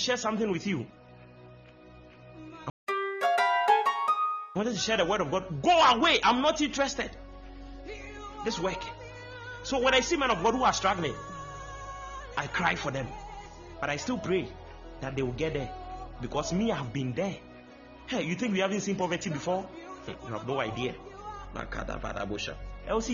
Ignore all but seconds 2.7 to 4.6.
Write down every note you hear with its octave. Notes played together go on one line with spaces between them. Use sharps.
G4
C#5 F5 F6
F5 G5 B5
A4 G#5 F6
A#5 C#6
D#6